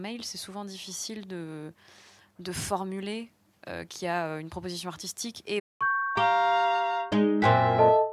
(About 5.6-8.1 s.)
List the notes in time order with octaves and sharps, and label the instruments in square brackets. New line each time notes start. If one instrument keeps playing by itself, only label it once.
[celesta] C#6 G6
[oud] G4 [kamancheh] F5 A#5
[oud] G#3 D#4
[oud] F#2 A#2 C4 [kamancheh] E5 [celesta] G5 G#5 B6
[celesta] A4 D#5 A5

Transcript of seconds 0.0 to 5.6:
mail, c'est souvent difficile de, de formuler euh, qu'il y a une proposition artistique et